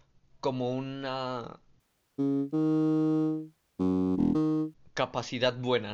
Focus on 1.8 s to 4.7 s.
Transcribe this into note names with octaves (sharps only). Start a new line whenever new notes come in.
C#3
D#3
F#2
E1
D#3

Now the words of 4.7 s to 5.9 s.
capacidad buena,